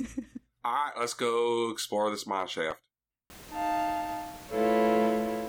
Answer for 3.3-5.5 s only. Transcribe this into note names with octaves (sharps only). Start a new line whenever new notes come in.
D#4 F5 A5
A3 E4 F4 A4 B4 C#5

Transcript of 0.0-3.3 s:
All right, let's go explore this mine shaft.